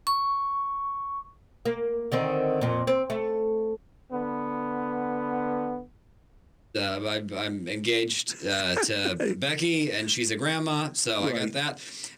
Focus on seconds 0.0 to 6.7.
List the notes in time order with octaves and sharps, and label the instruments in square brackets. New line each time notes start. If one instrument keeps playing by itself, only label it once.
[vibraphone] C#6
[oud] A#3
D3 D#3 C4
F2 A#2
C4
A3
[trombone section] D3 B3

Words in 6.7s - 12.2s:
Uh, I, I'm engaged uh, to Becky, and she's a grandma, so I got that.